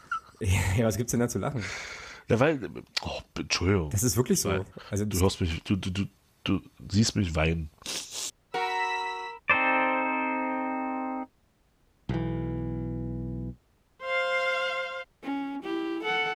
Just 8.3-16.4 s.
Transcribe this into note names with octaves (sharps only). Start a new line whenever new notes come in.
F#4 A#4 B5 E6 B6
C4 D#4 A4 C5 D5
B1 E3
C5 F5
C#4
E4 G4
A4 F#5